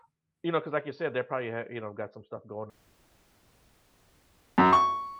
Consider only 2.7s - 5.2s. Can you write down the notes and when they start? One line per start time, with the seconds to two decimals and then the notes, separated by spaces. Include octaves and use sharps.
4.58 F#2
4.73 C#6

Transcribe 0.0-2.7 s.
you know, because like you said, they probably have, you know got some stuff going